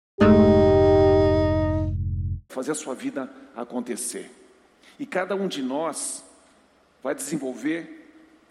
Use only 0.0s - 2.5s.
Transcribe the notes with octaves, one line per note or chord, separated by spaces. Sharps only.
F1 G#2 G#3 A3 D#4 G4